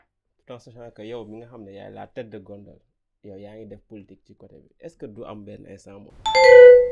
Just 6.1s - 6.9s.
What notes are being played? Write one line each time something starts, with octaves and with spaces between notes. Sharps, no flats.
A5
C5
B4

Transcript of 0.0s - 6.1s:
tout en sachant que yow mi nga xam ne yaay la tête de gondole yow yaa ngi def politique ci côté bi est-ce que du am benn instant mu